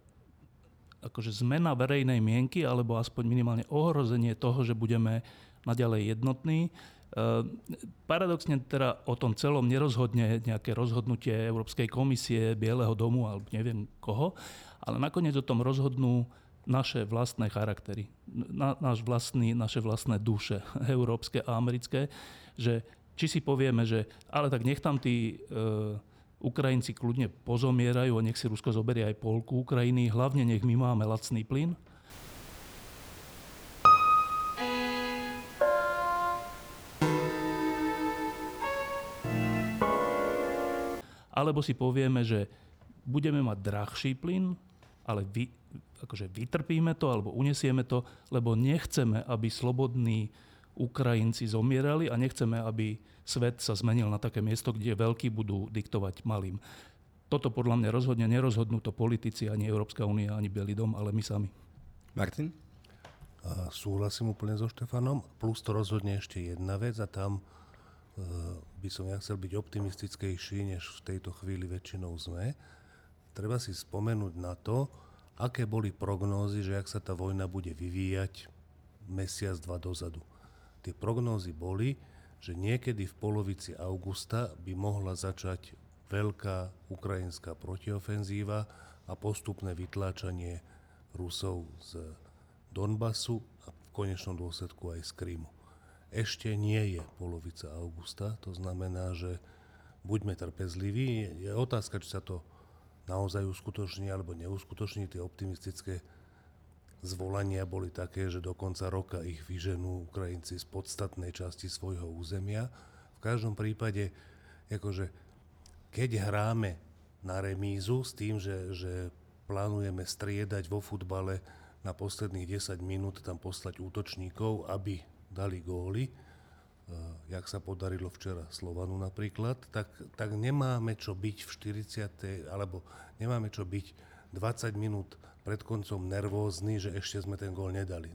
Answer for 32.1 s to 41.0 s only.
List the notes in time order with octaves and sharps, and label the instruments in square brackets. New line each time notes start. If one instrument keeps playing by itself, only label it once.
[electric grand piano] D#6
[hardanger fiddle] B3 G#4
[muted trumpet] F4 [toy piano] D5
[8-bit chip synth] D#3 [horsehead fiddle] D#4 [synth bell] F#4 B4 B5 [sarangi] A4
[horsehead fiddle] C#5 [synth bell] A#5
[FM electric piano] A#1 [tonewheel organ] D#3 F4 [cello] A3 E5
[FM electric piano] G#3 [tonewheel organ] A#3 C#4 F4 [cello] D4 [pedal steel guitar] B4 C#6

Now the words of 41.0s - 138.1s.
Alebo si povieme, že budeme mať drahší plyn, ale vy, akože vytrpíme to alebo unesieme to, lebo nechceme, aby slobodní Ukrajinci zomierali a nechceme, aby svet sa zmenil na také miesto, kde veľkí budú diktovať malým. Toto podľa mňa rozhodne nerozhodnú to politici, ani Európska únia, ani Bielý dom, ale my sami. Martin? Súhlasím úplne so Štefanom. Plus to rozhodne ešte jedna vec a tam e, by som ja chcel byť optimistickejší, než v tejto chvíli väčšinou sme. Treba si spomenúť na to, aké boli prognózy, že ak sa tá vojna bude vyvíjať mesiac, dva dozadu. Tie prognózy boli, že niekedy v polovici augusta by mohla začať veľká ukrajinská protiofenzíva a postupné vytláčanie Rusov z Donbasu a v konečnom dôsledku aj z Krymu. Ešte nie je polovica augusta, to znamená, že buďme trpezliví. Je otázka, či sa to naozaj uskutoční alebo neuskutoční. Tie optimistické zvolania boli také, že do konca roka ich vyženú Ukrajinci z podstatnej časti svojho územia. V každom prípade, akože, keď hráme na remízu s tým, že, že plánujeme striedať vo futbale na posledných 10 minút tam poslať útočníkov, aby dali góly, uh, jak sa podarilo včera Slovanu napríklad, tak, tak nemáme čo byť v 40. alebo nemáme čo byť 20 minút pred koncom nervózny, že ešte sme ten gól nedali.